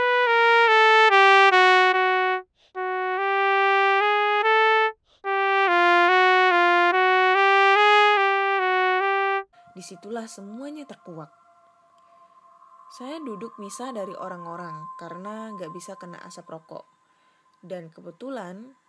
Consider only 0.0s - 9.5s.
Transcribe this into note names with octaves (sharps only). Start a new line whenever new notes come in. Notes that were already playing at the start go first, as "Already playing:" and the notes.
Already playing: B4
A#4
A4
G4
F#4
F#4
F#4
G4
G#4
A4
G4
F4
F#4
F4
F#4
G4
G#4
G4
F#4
G4